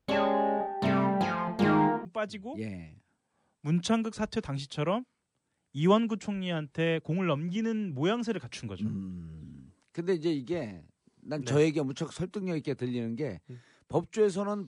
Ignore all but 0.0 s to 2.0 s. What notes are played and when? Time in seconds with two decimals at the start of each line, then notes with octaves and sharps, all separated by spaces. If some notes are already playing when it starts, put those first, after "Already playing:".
0.08 G#3 C#4 G4 D5 A5 C#6
0.82 C3 G3 A3 A4
1.21 F3 G#5
1.59 D#3 G#3 A#3 F4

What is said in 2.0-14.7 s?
빠지고 예. 문창극 사퇴 당시처럼 이완구 총리한테 공을 넘기는 모양새를 갖춘 거죠. 음. 근데 이제 이게 난 네. 저 얘기가 무척 설득력 있게 들리는 게 법조에서는